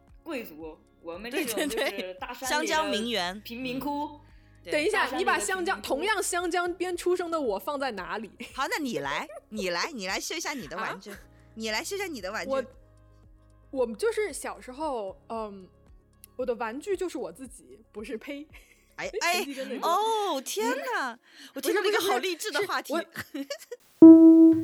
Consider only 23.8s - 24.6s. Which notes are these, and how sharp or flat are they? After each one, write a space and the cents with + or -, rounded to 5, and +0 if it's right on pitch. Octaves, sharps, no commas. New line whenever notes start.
E4 -20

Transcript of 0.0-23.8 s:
贵族，我们这种就是大山湘江名媛贫民窟。等一下，你把湘江同样湘江边出生的我放在哪里？好，那你来，你来，你来秀一下你的玩具，你来秀一下你的玩具。我我们就是小时候，嗯。我的玩具就是我自己，不是呸！哎 哎哦天哪！我听到了一个好励志的话题。